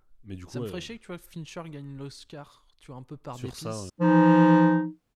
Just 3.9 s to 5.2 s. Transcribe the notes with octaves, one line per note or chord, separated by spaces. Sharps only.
E3 F3 D#4